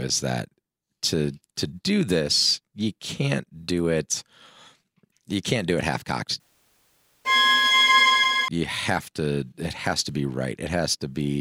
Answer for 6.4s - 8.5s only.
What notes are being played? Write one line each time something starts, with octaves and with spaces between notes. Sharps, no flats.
C6 G#6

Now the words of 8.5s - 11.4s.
You have to. It has to be right. It has to be.